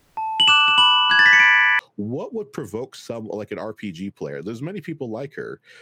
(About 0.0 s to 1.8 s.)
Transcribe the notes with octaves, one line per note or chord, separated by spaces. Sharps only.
A5
F#7
D6 F#6 E7
E7
B5 F#7
F#6 G#6
A6
B6
C#7
B5 D7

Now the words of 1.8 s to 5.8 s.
What would provoke some like an RPG player? There's many people like her